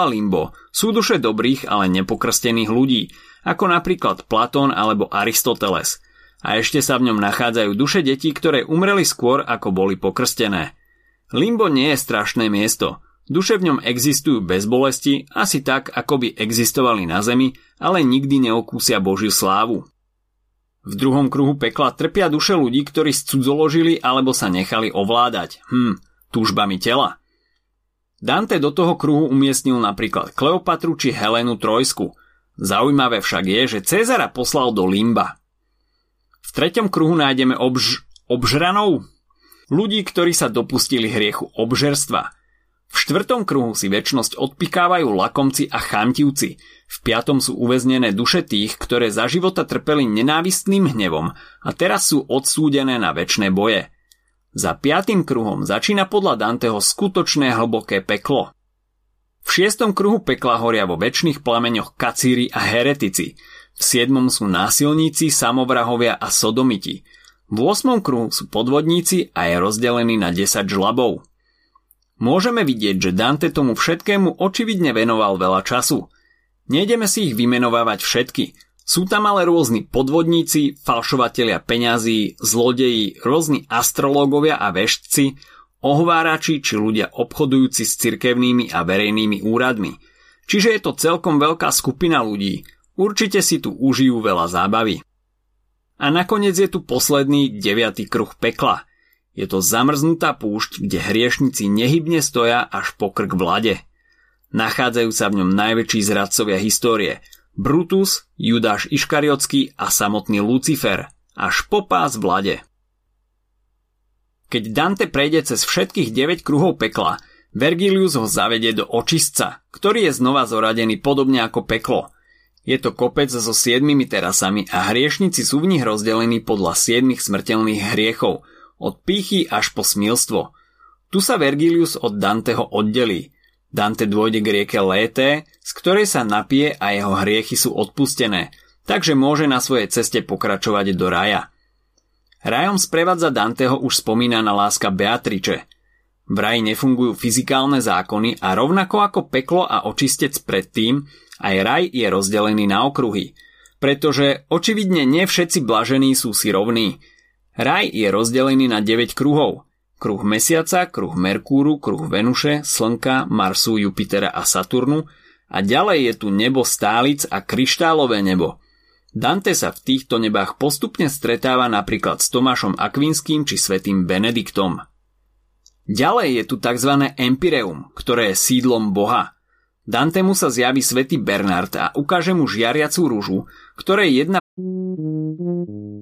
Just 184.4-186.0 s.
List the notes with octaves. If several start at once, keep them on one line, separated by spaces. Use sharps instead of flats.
F#3
D#3
F3
G#2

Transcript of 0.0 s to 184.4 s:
Limbo, sú duše dobrých, ale nepokrstených ľudí, ako napríklad Platón alebo Aristoteles– a ešte sa v ňom nachádzajú duše detí, ktoré umreli skôr, ako boli pokrstené. Limbo nie je strašné miesto. Duše v ňom existujú bez bolesti, asi tak, ako by existovali na zemi, ale nikdy neokúsia Božiu slávu. V druhom kruhu pekla trpia duše ľudí, ktorí scudzoložili alebo sa nechali ovládať. Hm, túžbami tela. Dante do toho kruhu umiestnil napríklad Kleopatru či Helenu Trojsku. Zaujímavé však je, že Cezara poslal do Limba treťom kruhu nájdeme obž, obžranov, ľudí, ktorí sa dopustili hriechu obžerstva. V štvrtom kruhu si väčnosť odpikávajú lakomci a chamtivci. V piatom sú uväznené duše tých, ktoré za života trpeli nenávistným hnevom a teraz sú odsúdené na väčšie boje. Za piatým kruhom začína podľa Danteho skutočné hlboké peklo. V šiestom kruhu pekla horia vo väčšných plameňoch kacíri a heretici– v siedmom sú násilníci, samovrahovia a sodomiti. V 8. kruhu sú podvodníci a je rozdelený na 10 žlabov. Môžeme vidieť, že Dante tomu všetkému očividne venoval veľa času. Nejdeme si ich vymenovávať všetky. Sú tam ale rôzni podvodníci, falšovatelia peňazí, zlodeji, rôzni astrológovia a veštci, ohvárači či ľudia obchodujúci s cirkevnými a verejnými úradmi. Čiže je to celkom veľká skupina ľudí, Určite si tu užijú veľa zábavy. A nakoniec je tu posledný deviatý kruh pekla. Je to zamrznutá púšť, kde hriešnici nehybne stoja až po krk vlade. Nachádzajú sa v ňom najväčší zradcovia histórie. Brutus, Judáš Iškariotský a samotný Lucifer. Až po pás vlade. Keď Dante prejde cez všetkých 9 kruhov pekla, Vergilius ho zavedie do očistca, ktorý je znova zoradený podobne ako peklo– je to kopec so siedmimi terasami a hriešnici sú v nich rozdelení podľa siedmých smrteľných hriechov, od pýchy až po smilstvo. Tu sa Vergilius od Danteho oddelí. Dante dôjde k rieke Lété, z ktorej sa napije a jeho hriechy sú odpustené, takže môže na svojej ceste pokračovať do raja. Rajom sprevádza Danteho už spomínaná láska Beatriče. V raji nefungujú fyzikálne zákony a rovnako ako peklo a očistec predtým, aj raj je rozdelený na okruhy, pretože očividne nie všetci blažení sú si rovní. Raj je rozdelený na 9 kruhov. Kruh Mesiaca, kruh Merkúru, kruh Venuše, Slnka, Marsu, Jupitera a Saturnu a ďalej je tu nebo stálic a kryštálové nebo. Dante sa v týchto nebách postupne stretáva napríklad s Tomášom Akvinským či svetým Benediktom. Ďalej je tu tzv. Empireum, ktoré je sídlom Boha– Dantemu sa zjaví svätý Bernard a ukáže mu žiariacu rúžu, ktorej jedna